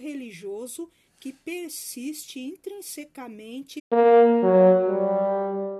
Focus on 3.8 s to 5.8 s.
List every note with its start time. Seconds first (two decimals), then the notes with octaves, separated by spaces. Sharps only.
3.92 A#3
4.43 F#3
4.89 G3